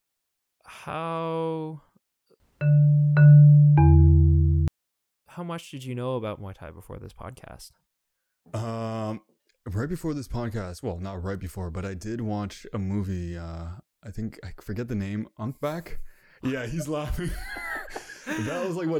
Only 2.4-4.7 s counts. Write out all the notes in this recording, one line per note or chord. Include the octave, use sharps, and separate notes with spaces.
D3
D3
E2